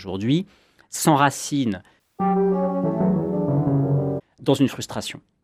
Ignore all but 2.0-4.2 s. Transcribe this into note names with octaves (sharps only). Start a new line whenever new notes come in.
F#3 G4
G4
C#4
C#4
E3 A3
E2 F#3
E2 E3
D4
C#3 E3
D3
C#3 G3
F#2
G3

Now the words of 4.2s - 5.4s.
dans une frustration